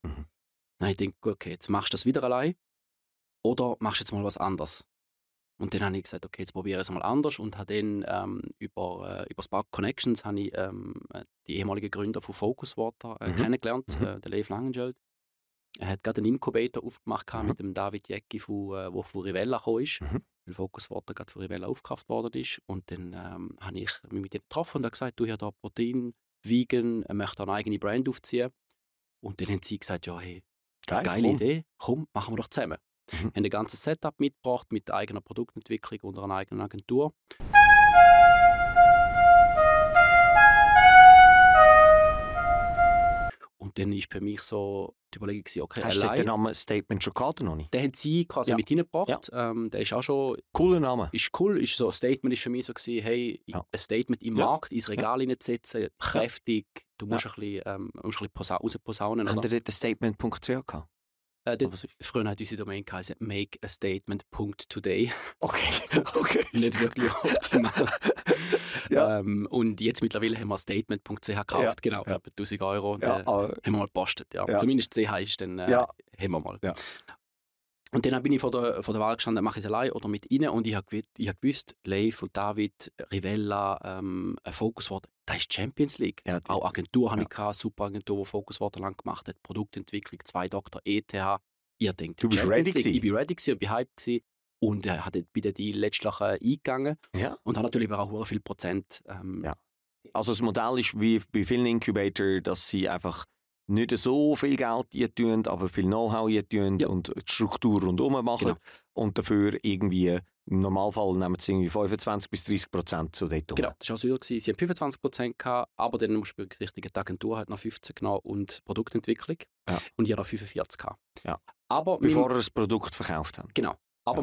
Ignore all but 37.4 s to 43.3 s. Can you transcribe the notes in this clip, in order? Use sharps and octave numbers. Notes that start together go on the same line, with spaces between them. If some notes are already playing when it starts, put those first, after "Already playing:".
G#5
F5
F5
F5
D#5
F5
G#5
F#5
D#5
F5
F5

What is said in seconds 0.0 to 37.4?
Mhm. Dann habe ich gedacht, okay, jetzt machst du das wieder allein oder machst du jetzt mal was anderes. Und dann habe ich gesagt, okay, jetzt probiere ich es mal anders und habe dann ähm, über, äh, über Spark Connections habe ich ähm, die ehemaligen Gründer von Focus Water äh, mhm. kennengelernt, mhm. äh, der Leif Langenscheld. Er hat gerade einen Inkubator aufgemacht mhm. mit dem David Jäcki, von, äh, wo von Rivella gekommen ist, mhm. weil Focus Water gerade von Rivella aufgekauft worden ist. Und dann ähm, habe ich mich mit ihm getroffen und gesagt, du, ich habe hier Protein, Vegan, er möchte eine eigene Brand aufziehen. Und dann haben sie gesagt, ja, hey, Geil, geile komm. Idee, komm, machen wir doch zusammen. Mhm. haben ein ganzes Setup mitgebracht mit eigener Produktentwicklung unter einer eigenen Agentur.